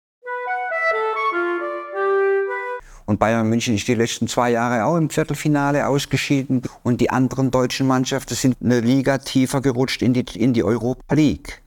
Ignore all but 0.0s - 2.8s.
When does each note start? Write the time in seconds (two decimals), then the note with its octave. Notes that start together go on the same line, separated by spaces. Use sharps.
0.25 B4
0.47 F#5
0.71 E5
0.93 A4
1.15 C#6
1.33 F4
1.60 D5
1.93 G4
2.47 B4